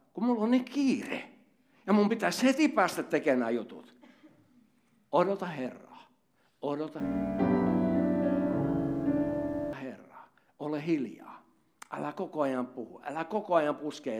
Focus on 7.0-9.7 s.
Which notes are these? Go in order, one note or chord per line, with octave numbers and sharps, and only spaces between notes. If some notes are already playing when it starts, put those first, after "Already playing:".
Already playing: D2 C#3 G3 A#3
G2 F#3 B3 G4
E4
D4
C#4
D2 C#3 E3
D4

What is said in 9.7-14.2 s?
Herraa. Ole hiljaa. Älä koko ajan puhu. Älä koko ajan puske